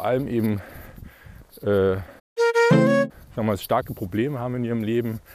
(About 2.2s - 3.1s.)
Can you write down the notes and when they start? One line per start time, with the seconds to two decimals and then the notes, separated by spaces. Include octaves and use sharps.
2.38 A#4
2.54 A#4
2.71 C#3 E3 A3 C4 C5
2.87 C#5